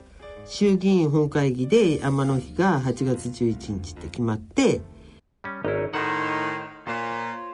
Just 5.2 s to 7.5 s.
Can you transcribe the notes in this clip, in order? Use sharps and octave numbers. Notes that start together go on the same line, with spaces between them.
G3 C#4
G#1 C#4 D#4 E4
A2 D#3 D#4 C5 F#5
A#2 F4 C5 C#5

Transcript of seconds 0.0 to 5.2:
衆議院本会議で天の日が8月11日って決まって